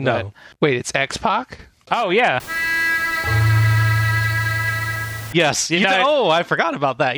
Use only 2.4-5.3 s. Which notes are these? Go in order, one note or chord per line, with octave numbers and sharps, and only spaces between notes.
E4
E2 A2